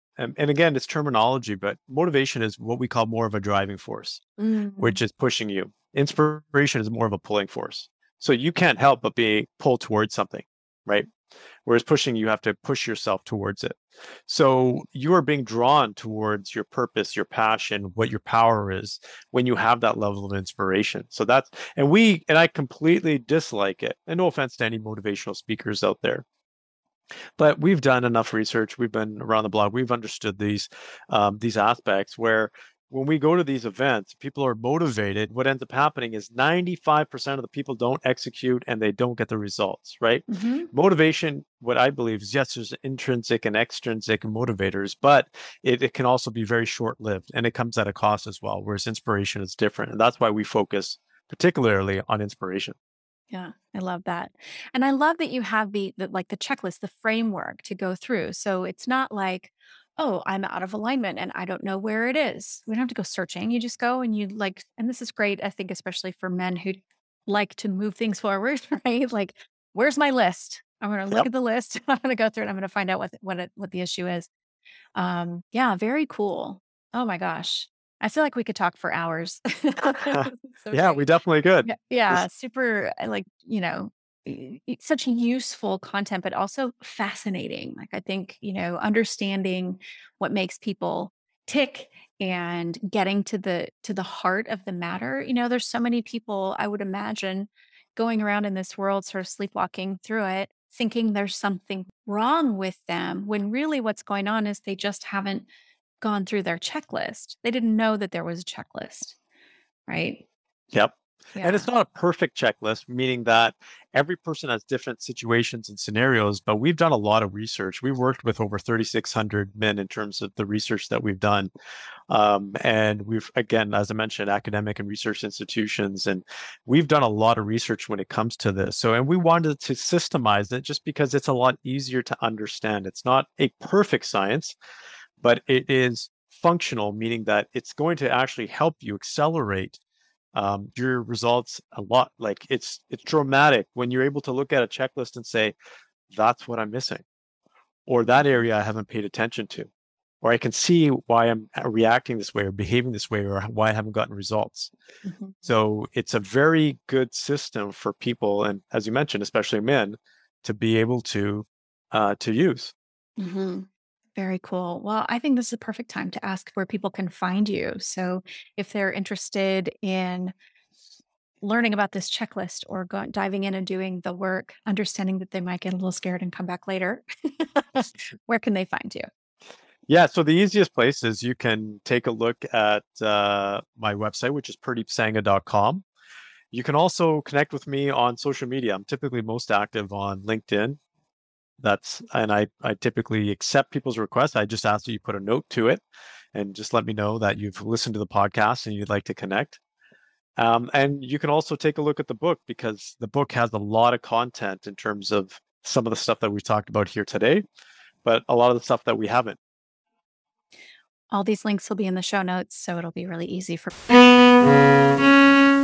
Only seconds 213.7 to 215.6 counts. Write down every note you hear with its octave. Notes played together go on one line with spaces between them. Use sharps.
B3
C#3
C#4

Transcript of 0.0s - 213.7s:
And, and, again, it's terminology, but motivation is what we call more of a driving force, mm. which is pushing you. Inspiration is more of a pulling force. So you can't help but be pulled towards something, right? Whereas pushing, you have to push yourself towards it. So you are being drawn towards your purpose, your passion, what your power is when you have that level of inspiration. So that's, and we, and I completely dislike it. And no offense to any motivational speakers out there. But we've done enough research. We've been around the block. We've understood these um, these aspects where when we go to these events, people are motivated. What ends up happening is 95% of the people don't execute and they don't get the results, right? Mm-hmm. Motivation, what I believe is yes, there's intrinsic and extrinsic motivators, but it, it can also be very short lived and it comes at a cost as well, whereas inspiration is different. And that's why we focus particularly on inspiration. Yeah, I love that. And I love that you have the, the like the checklist, the framework to go through. So it's not like, oh, I'm out of alignment and I don't know where it is. We don't have to go searching. You just go and you like, and this is great, I think, especially for men who like to move things forward, right? Like, where's my list? I'm going to look yep. at the list. I'm going to go through it. I'm going to find out what what it, what the issue is. Um, yeah, very cool. Oh my gosh. I feel like we could talk for hours. so yeah, great. we definitely could. Yeah, yeah super like, you know, such useful content but also fascinating. Like i think you know understanding what makes people tick and getting to the to the heart of the matter. You know there's so many people i would imagine going around in this world sort of sleepwalking through it thinking there's something wrong with them when really what's going on is they just haven't gone through their checklist. They didn't know that there was a checklist right? Yep yeah. And it's not a perfect checklist, meaning that every person has different situations and scenarios, but we've done a lot of research. We've worked with over 3,600 men in terms of the research that we've done. Um, and we've, again, as I mentioned, academic and research institutions, and we've done a lot of research when it comes to this. So, and we wanted to systemize it just because it's a lot easier to understand. It's not a perfect science, but it is functional, meaning that it's going to actually help you accelerate um, your results a lot. Like it's it's dramatic when you're able to look at a checklist and say, "That's what I'm missing," or "That area I haven't paid attention to," or "I can see why I'm uh, reacting this way or behaving this way or why I haven't gotten results." Mm-hmm. So it's a very good system for people, and as you mentioned, especially men, to be able to uh, to use. Mm-hmm. Very cool. Well, I think this is a perfect time to ask where people can find you. So, if they're interested in learning about this checklist or go, diving in and doing the work, understanding that they might get a little scared and come back later, where can they find you? Yeah, so the easiest place is you can take a look at uh, my website, which is pradeepsangha.com. You can also connect with me on social media. I'm typically most active on LinkedIn that's and I I typically accept people's requests. I just ask that you put a note to it and just let me know that you've listened to the podcast and you'd like to connect. Um, and you can also take a look at the book because the book has a lot of content in terms of some of the stuff that we talked about here today, but a lot of the stuff that we haven't. All these links will be in the show notes, so it'll be really easy for